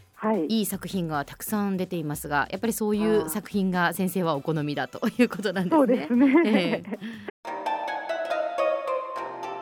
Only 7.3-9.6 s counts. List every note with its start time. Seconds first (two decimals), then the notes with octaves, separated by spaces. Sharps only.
7.45 D#3 G3 A#3
7.66 G5 A5
7.88 F#5 G#5
8.09 E5 F#5
8.25 E5
8.30 D#5 F5
8.58 C#5 D#5
8.87 C5 D5
9.16 C3 F3 A#3
9.43 G4 A4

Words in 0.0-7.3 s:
はい、いい作品がたくさん出ていますがやっぱりそういう作品が先生はお好みだということなんですね。そうですね、え